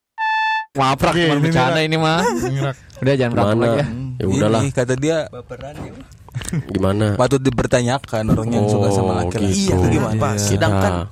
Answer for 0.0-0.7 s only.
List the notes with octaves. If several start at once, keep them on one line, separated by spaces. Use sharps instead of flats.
A5